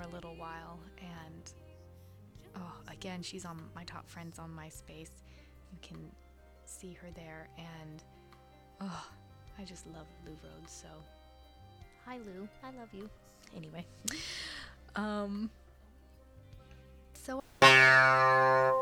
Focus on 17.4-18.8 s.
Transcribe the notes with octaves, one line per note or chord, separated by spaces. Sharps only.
C3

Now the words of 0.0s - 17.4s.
a little while, and oh, again, she's on my top friends on MySpace. You can see her there, and oh, I just love Lou Rhodes. So, hi Lou, I love you. Anyway, um, so